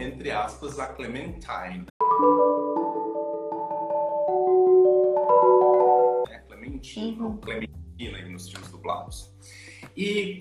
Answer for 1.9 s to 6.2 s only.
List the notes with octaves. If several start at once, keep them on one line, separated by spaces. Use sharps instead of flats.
A4 B5
D6
D4 B4 B5
D5
A4
E4 A5
A4
D5
A4
E4 A5
D5 A5
D5 A5
D5
F#4 F#5
F#4
F#4
D5
D5
A5
D5
B4 B5
F#4 A5
D5 F#5
F#5
B4 A5
B4